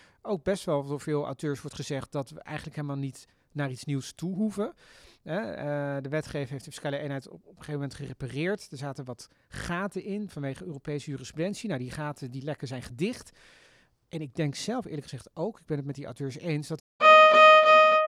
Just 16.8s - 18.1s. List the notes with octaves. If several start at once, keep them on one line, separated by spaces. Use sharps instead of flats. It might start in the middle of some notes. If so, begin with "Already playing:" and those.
D#5
D#5
D#5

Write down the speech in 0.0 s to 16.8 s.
ook best wel door veel auteurs wordt gezegd dat we eigenlijk helemaal niet naar iets nieuws toe hoeven. Uh, de wetgever heeft de fiscale eenheid op, op, een gegeven moment gerepareerd. Er zaten wat gaten in vanwege Europese jurisprudentie. Nou, die gaten, die lekken zijn gedicht. En ik denk zelf eerlijk gezegd ook, ik ben het met die auteurs eens, dat